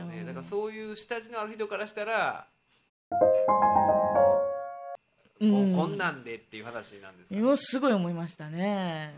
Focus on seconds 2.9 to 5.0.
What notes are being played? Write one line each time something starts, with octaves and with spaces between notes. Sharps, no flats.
F5
C5 D#5
G#5 C6
G#5 C6
G5 A#5
D#5 G5
C#5 F5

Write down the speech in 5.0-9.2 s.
うん。こんなんでっていう話なんですかね。よすごい思いましたね。